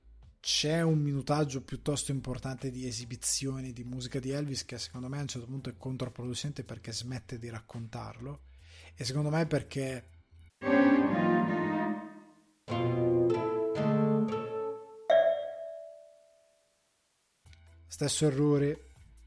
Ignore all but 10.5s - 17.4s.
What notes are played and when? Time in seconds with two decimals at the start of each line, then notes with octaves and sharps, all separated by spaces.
10.63 B3 C#4 D4 G4 C5 C#5
11.07 E3 F#3 G3 A#3 D#4 F4
11.46 G#3 A3 D4 D#4 F4
12.68 F2 B2 F4
13.30 E4 A4
13.75 D3 G#3 A3
14.28 C#4 A4
15.10 D5 E5